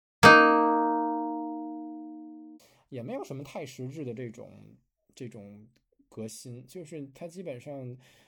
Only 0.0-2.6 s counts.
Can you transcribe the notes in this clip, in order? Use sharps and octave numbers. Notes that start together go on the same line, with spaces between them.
A#3 D#4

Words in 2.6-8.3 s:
也没有什么太实质的这种这种革新，就是他基本上。